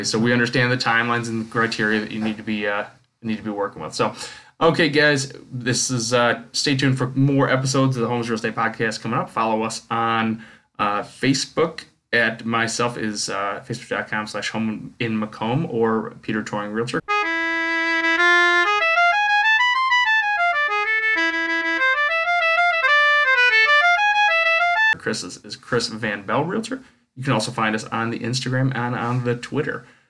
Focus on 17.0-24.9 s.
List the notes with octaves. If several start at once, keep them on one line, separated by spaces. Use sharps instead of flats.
G#4
E4
E4
F4
G#4
E5
F5
G#5
G#5
A5
B5
C6
B5
A5
G#5
F5
D5
G#4
A4
A4
E4
E4
E4
E4
C5
D5
E5
F5
E5
F5
E5
C5
D5
C5
B4
A4
D5
F5
G#5
G#5
E5
E5
F5
A5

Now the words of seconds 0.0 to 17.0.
So we understand the timelines and the criteria that you need to be uh, need to be working with. So, okay, guys, this is uh, stay tuned for more episodes of the Homes Real Estate Podcast coming up. Follow us on uh, Facebook. At myself is uh, facebook.com slash home in Macomb or Peter Touring Realtor.